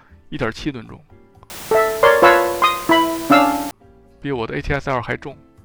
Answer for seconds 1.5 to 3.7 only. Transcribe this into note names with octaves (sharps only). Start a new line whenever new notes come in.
A4 E5
A#4 C#5 D5 C6
F4 B4 C#5 F5 A5 E6
C6 D#6
E4 B5
C#4 D4 F5 E6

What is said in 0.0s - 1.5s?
一点七吨重，